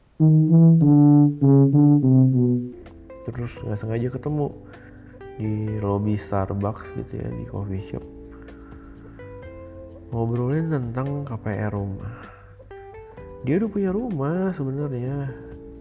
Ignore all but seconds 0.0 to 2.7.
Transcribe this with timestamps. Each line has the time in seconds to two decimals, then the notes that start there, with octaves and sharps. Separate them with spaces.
0.20 D#3
0.50 E3
0.81 D3
1.42 C#3
1.73 D3
2.03 C3
2.34 B2